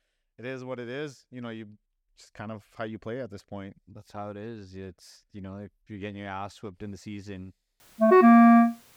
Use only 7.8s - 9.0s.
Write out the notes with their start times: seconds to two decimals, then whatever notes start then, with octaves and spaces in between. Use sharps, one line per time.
8.00 A3
8.11 F#4
8.22 A#3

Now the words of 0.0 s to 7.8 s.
it is what it is. You know, you just kind of how you play at this point. That's how it is. It's you know, if you're getting your ass whipped in the season,